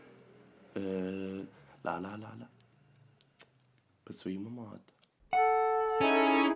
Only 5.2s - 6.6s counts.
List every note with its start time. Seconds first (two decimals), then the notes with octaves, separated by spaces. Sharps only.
5.33 A4 F#5
6.01 C#4 D#4 E4 G#4